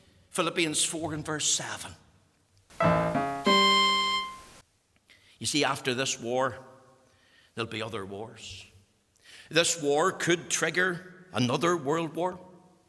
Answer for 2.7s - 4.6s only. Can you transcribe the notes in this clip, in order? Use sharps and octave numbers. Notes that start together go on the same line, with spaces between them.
A1 D#2 E5
C#3
G3 C6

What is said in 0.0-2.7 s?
Philippians 4 and verse 7.